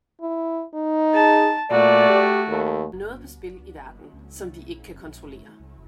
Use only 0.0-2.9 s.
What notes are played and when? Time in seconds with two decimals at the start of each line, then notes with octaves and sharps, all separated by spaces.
0.21 E4
0.74 D#4
1.14 G#4 A5
1.71 A#2 A3 F#4 D5
2.09 G4
2.48 D#2 A4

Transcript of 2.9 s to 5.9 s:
noget på spil i verden, som vi ikke kan kontrollere.